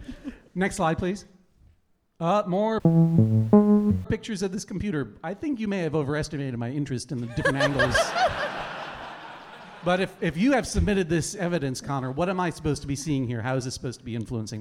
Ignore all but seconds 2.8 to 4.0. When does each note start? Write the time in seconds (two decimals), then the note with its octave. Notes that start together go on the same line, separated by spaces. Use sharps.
2.85 E3
3.18 A2
3.53 G#3
3.90 F#2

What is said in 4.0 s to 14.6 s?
pictures of this computer. I think you may have overestimated my interest in the different angles. But if, if you have submitted this evidence, Connor, what am I supposed to be seeing here? How is this supposed to be influencing